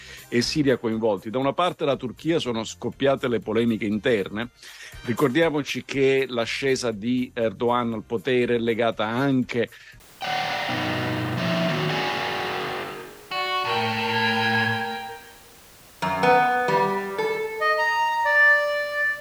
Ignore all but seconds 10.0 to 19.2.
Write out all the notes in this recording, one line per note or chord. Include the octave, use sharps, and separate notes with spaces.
C#5 D5 F#5 G5
G2 B2 B3 D#4
F3 A#3 D#4 C#5 E5
D#3 F#3 A#3 B3 F#4
F#4 G#4 A#4 D5 F#5 G#5
F#4 D5 C#6
A2 A#4 G5
G#6
F#2
B3
G3
A4
D#5
A#5
D5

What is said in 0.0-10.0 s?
e Siria coinvolti. Da una parte la Turchia sono scoppiate le polemiche interne. Ricordiamoci che l'ascesa di Erdogan al potere è legata anche a